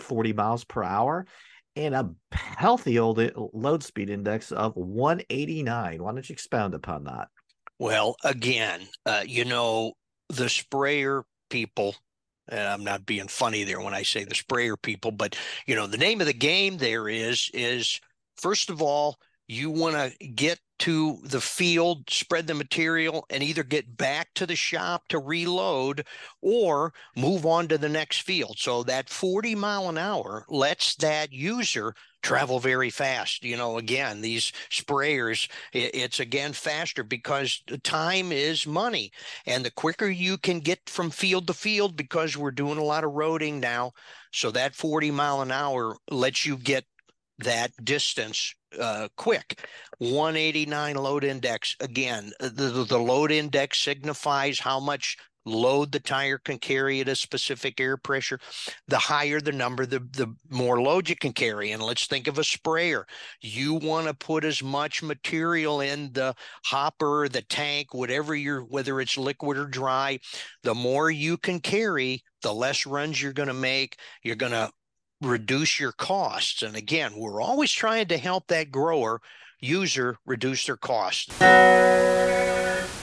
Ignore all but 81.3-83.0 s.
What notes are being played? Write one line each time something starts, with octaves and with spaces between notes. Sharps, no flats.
F#3 B3